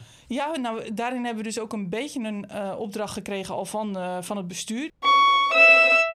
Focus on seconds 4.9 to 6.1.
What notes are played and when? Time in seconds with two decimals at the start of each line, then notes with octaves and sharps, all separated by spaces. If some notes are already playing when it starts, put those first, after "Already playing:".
5.04 C#6
5.53 E5 E6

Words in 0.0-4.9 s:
Ja, nou, daarin hebben we dus ook een beetje een uh, opdracht gekregen al van, uh, van het bestuur.